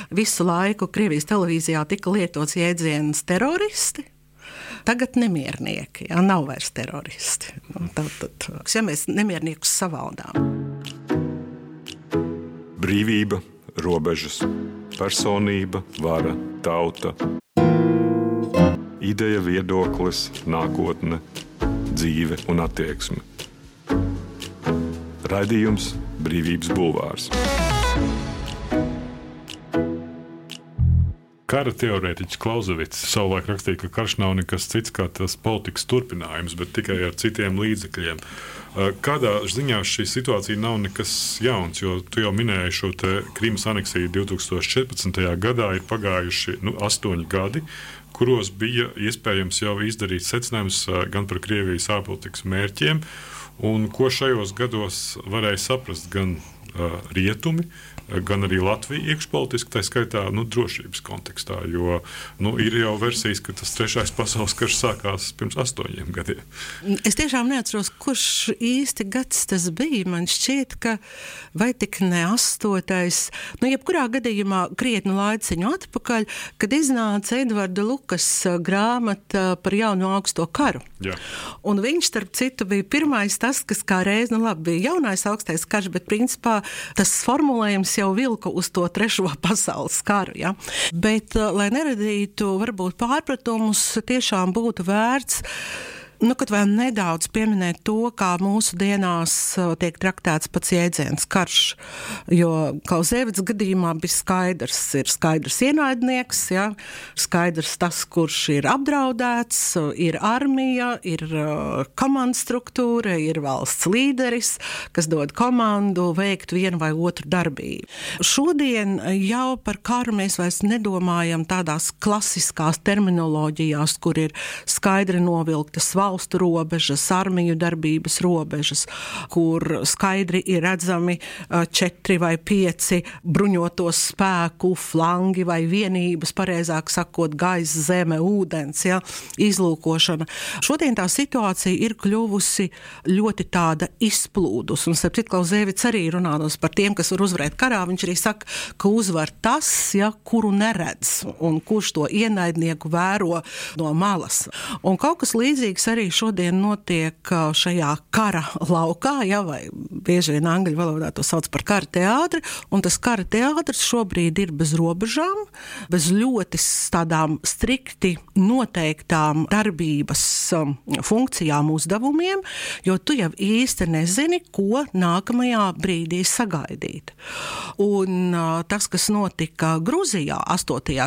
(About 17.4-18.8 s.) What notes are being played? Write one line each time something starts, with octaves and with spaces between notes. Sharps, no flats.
A2 E3 A#3 F4
F2 F3 D4 D#4 C5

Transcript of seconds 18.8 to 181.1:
ideja, viedoklis, nākotne, dzīve un attieksme. Raidījums Brīvības Bulvārs. Kara teorētiķis Klausevits savulaik rakstīja, ka karš nav nekas cits kā tas politikas turpinājums, bet tikai ar citiem līdzekļiem. Kādā ziņā šī situācija nav nekas jauns, jo tu jau minēji šo Krimas aneksiju 2014. gadā, ir pagājuši nu, astoņi gadi, kuros bija iespējams jau izdarīt secinājumus gan par Krievijas ārpolitikas mērķiem, un ko šajos gados varēja saprast gan rietumi, gan arī Latvija iekšpolitiski, tā skaitā nu, drošības kontekstā. Jo nu, ir jau versijas, ka tas trešais pasaules karš sākās pirms astoņiem gadiem. Es tiešām neatceros, kurš īsti gads tas bija. Man šķiet, ka vai tik ne astotais, nu, jebkurā gadījumā krietni laiciņu atpakaļ, kad iznāca Edvarda Lukas grāmata par jauno augsto karu. Jā. Un viņš, starp citu, bija pirmais tas, kas kā reiz, nu labi, bija jaunais augstais karš, bet principā tas formulējums jau vilka uz to trešo pasaules karu. Ja? Bet, eh, lai neradītu varbūt pārpratumus, tiešām būtu vērts Nu, kad vēl nedaudz pieminēt to, kā mūsu dienās uh, tiek traktēts pats jēdziens karš, jo Klausēvits gadījumā bija skaidrs, ir skaidrs ienaidnieks, ja, skaidrs tas, kurš ir apdraudēts, ir armija, ir uh, komandas struktūra, ir valsts līderis, kas dod komandu veikt vienu vai otru darbību. Šodien jau par karu mēs vairs nedomājam tādās klasiskās terminoloģijās, kur ir skaidri novilktas valsts valstu robežas, armiju darbības robežas, kur skaidri ir redzami četri vai pieci bruņoto spēku flangi vai vienības, pareizāk sakot, gaisa, zeme, ūdens, ja, izlūkošana. Šodien tā situācija ir kļuvusi ļoti tāda izplūdus, un Septiet Klauzēvits arī runātos par tiem, kas var uzvarēt karā, viņš arī saka, ka uzvar tas, ja, kuru neredz, un kurš to ienaidnieku vēro no malas. Un kaut kas līdzīgs arī šodien notiek šajā kara laukā, ja, vai bieži vien angļu valodā to sauc par kara teātri, un tas kara teātris šobrīd ir bez robežām, bez ļoti tādām strikti noteiktām darbības funkcijām, uzdevumiem, jo tu jau īsti nezini, ko nākamajā brīdī sagaidīt. Un tas, kas notika Grūzijā 8.